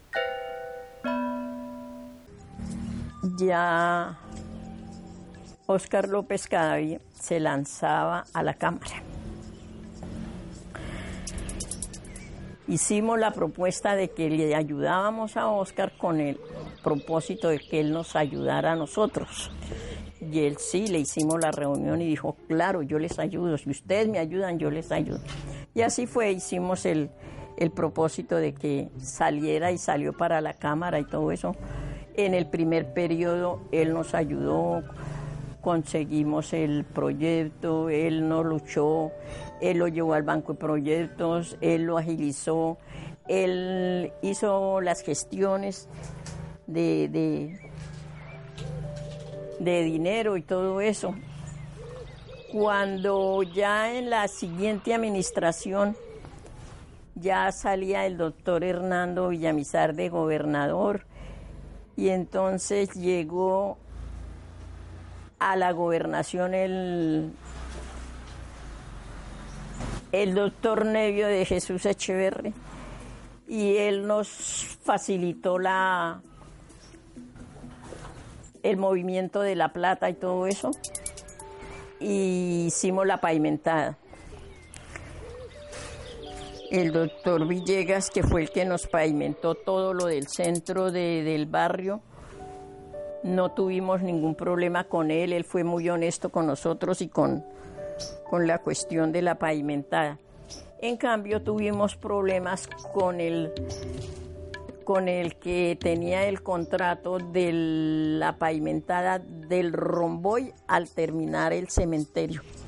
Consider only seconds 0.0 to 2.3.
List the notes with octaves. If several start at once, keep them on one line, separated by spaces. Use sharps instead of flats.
B4 C5 E5 G5 F#6 A#6
B3 D5 E5 B5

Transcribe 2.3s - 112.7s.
ya Oscar López Cadaví se lanzaba a la Cámara. Hicimos la propuesta de que le ayudábamos a Oscar con el propósito de que él nos ayudara a nosotros. Y él sí, le hicimos la reunión y dijo, claro, yo les ayudo, si ustedes me ayudan, yo les ayudo. Y así fue, hicimos el, el propósito de que saliera y salió para la Cámara y todo eso. En el primer periodo él nos ayudó, conseguimos el proyecto, él nos luchó, él lo llevó al banco de proyectos, él lo agilizó, él hizo las gestiones de, de, de dinero y todo eso. Cuando ya en la siguiente administración ya salía el doctor Hernando Villamizar de gobernador. Y entonces llegó a la gobernación el, el doctor Nevio de Jesús Echeverri. Y él nos facilitó la el movimiento de la plata y todo eso. Y hicimos la pavimentada el doctor Villegas, que fue el que nos pavimentó todo lo del centro del barrio, no tuvimos ningún problema con él, él fue muy honesto con nosotros y con, con la cuestión de la pavimentada. En cambio, tuvimos problemas con el, con el que tenía el contrato de la pavimentada del Romboy al terminar el cementerio.